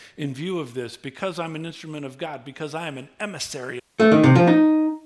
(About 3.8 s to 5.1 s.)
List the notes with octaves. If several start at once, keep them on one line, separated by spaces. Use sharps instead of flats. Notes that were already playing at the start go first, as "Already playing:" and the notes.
A3
D#3
C3
F3
D#4